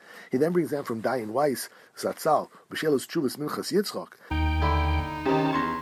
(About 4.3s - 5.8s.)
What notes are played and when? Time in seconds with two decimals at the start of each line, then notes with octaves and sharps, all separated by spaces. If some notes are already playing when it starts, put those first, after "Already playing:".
4.31 D#2 D#4 G5
4.62 D3 E4
5.26 C3 D#3 C#4 A5
5.53 E2 A#5 C6 C#6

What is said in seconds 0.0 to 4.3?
He then brings down from Dayan Weiss, Zatzal, B'shelus Chuvas Minchas Yitzchok,